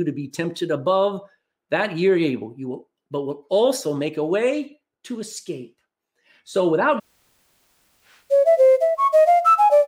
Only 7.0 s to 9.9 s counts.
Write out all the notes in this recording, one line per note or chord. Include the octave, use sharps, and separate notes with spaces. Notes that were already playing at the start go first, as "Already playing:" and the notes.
C#5
E5
C5
E5
C#6
D#5
F5
E6
G#5
D5